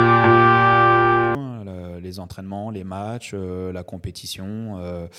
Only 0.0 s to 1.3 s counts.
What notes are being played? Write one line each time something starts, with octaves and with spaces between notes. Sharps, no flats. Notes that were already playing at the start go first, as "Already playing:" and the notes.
Already playing: A#2 G4
A#2